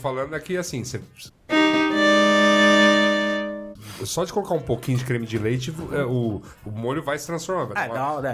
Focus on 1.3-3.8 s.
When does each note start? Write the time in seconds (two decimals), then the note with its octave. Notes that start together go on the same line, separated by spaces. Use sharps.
1.51 D#4 G4
1.92 G#3 D#4 D5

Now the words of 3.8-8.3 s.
só de colocar um pouquinho de creme de leite, é, o, o molho vai se transformar, vai É, uma, dá- é.